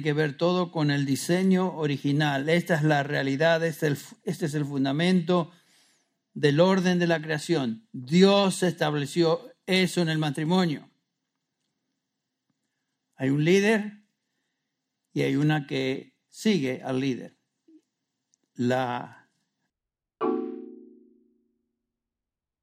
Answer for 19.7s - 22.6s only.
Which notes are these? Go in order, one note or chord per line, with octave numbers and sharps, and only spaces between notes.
A#3 C4 D#4 F4 F#4 A4